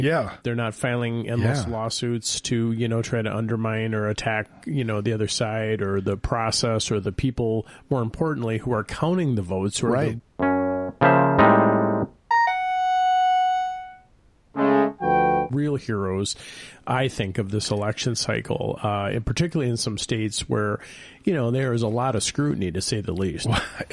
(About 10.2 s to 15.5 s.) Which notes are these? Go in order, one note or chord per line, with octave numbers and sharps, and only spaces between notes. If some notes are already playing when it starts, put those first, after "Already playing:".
F#2 C#4
C#3 F3 A#3 C5 E5
A2 G3 G#3 C4 D#4
A#5
F#5
C#3 G#3 A3
D2 F3 F#4 B4 G5